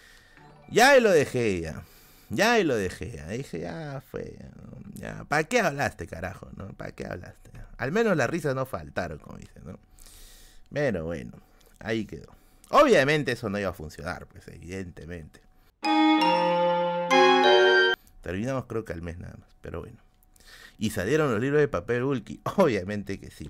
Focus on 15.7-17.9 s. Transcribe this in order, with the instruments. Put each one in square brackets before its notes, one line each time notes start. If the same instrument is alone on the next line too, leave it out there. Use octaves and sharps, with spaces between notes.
[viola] D#4 [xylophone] G#5
[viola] F3 [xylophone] A#5
[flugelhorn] C4 [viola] F#4 [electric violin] G#5 [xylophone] C6 C7
[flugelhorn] F#4 [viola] A#4 [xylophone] D5 [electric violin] G6